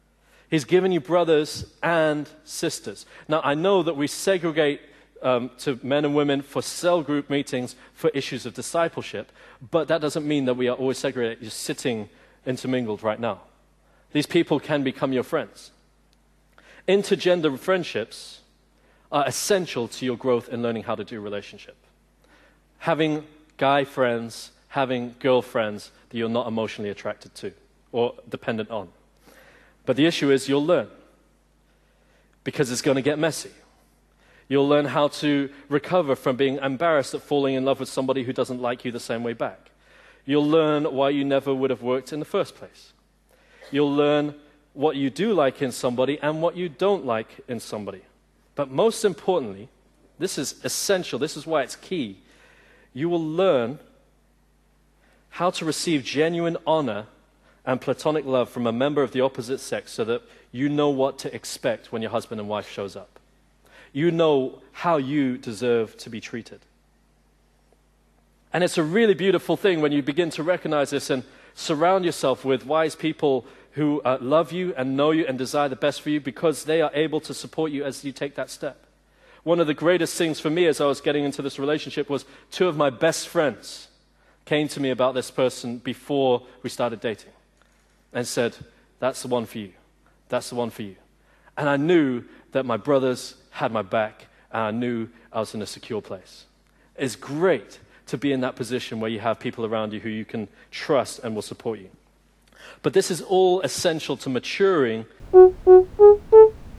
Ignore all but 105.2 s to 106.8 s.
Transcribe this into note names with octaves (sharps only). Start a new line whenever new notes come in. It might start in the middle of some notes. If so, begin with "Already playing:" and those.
F#4
F#4
G#4
A4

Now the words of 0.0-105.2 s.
He's given you brothers and sisters. Now, I know that we segregate um, to men and women for cell group meetings for issues of discipleship, but that doesn't mean that we are always segregated, just sitting intermingled right now. These people can become your friends. Intergender friendships are essential to your growth in learning how to do relationship. Having guy friends, having girlfriends that you're not emotionally attracted to or dependent on. But the issue is you'll learn because it's going to get messy. You'll learn how to recover from being embarrassed at falling in love with somebody who doesn't like you the same way back. You'll learn why you never would have worked in the first place. You'll learn what you do like in somebody and what you don't like in somebody. But most importantly, this is essential, this is why it's key. You will learn how to receive genuine honor and platonic love from a member of the opposite sex so that you know what to expect when your husband and wife shows up. You know how you deserve to be treated. And it's a really beautiful thing when you begin to recognize this and surround yourself with wise people who uh, love you and know you and desire the best for you because they are able to support you as you take that step. One of the greatest things for me as I was getting into this relationship was two of my best friends came to me about this person before we started dating and said, That's the one for you. That's the one for you. And I knew that my brothers had my back and I knew I was in a secure place. It's great to be in that position where you have people around you who you can trust and will support you. But this is all essential to maturing